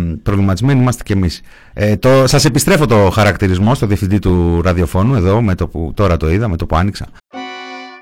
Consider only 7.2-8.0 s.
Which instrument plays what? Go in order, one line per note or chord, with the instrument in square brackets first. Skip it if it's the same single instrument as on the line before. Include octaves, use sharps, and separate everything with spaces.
[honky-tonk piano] C4 [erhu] F#4 [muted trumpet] D5 [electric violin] F#5 B5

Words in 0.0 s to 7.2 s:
προβληματισμένοι είμαστε και εμείς. Ε, το, σας επιστρέφω το χαρακτηρισμό στο διευθυντή του ραδιοφώνου εδώ με το που τώρα το είδα με το που άνοιξα.